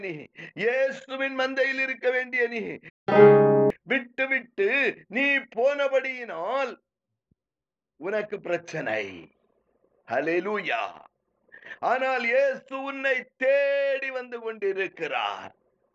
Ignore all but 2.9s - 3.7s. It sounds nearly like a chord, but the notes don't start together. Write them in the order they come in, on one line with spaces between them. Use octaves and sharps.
G3 D#4 G#3 C#3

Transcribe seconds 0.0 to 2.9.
நீ இயேசுவின் மந்தையில் இருக்க வேண்டிய நீ